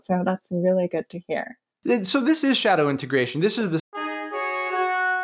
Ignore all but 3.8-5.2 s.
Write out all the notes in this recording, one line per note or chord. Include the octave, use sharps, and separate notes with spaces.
D#4 G#4
F#4 G#4 C#5
F#4